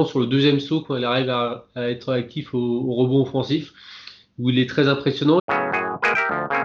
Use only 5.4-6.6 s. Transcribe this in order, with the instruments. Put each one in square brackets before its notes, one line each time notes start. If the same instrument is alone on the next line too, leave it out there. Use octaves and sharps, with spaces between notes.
[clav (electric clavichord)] A2 C#3 F#3 B3 C#4
F#2 A2 F#4 G#4
G#3 A#3 F#4 G#4 A#4 B4
G4 A#4 E5 G5
D2 F3
C#3 A#3 C4 C#4